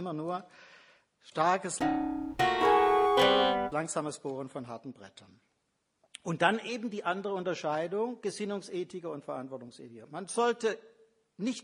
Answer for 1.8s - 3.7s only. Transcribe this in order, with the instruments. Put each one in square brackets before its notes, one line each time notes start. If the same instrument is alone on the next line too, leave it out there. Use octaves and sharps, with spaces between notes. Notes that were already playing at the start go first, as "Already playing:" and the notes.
[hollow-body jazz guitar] C#4 D#4 F#5
[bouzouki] A3 A#3 F#4 [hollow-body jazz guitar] F4
[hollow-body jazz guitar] E4 A#4 G#5 [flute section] G#4 F#5 C#6
[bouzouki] G3 B3 B4 [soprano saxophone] C4